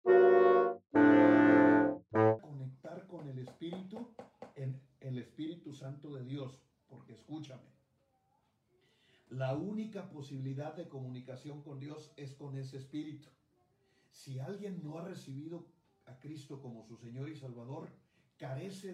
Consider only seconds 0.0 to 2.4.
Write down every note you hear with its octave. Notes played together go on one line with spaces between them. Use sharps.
G2 F#3 A#3 F4 F#4
F2 A2 C3 F3 D4
A2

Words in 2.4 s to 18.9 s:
conectar con el Espíritu en el Espíritu Santo de Dios. Porque escúchame, la única posibilidad de comunicación con Dios es con ese Espíritu. Si alguien no ha recibido a Cristo como su Señor y Salvador, carece